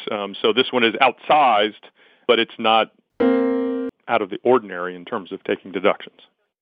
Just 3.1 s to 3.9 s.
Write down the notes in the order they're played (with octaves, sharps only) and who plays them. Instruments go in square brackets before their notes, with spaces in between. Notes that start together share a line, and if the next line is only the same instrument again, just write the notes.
[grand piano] A#3 C4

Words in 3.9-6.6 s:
out of the ordinary in terms of taking deductions.